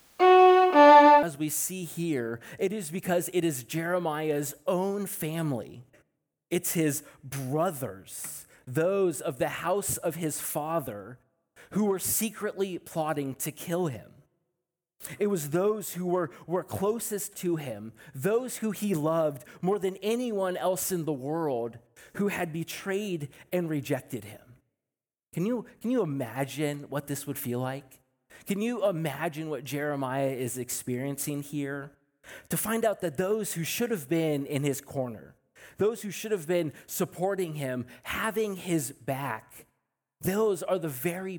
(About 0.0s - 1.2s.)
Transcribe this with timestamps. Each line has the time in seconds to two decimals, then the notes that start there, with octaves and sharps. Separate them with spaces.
0.20 F#4
0.73 D4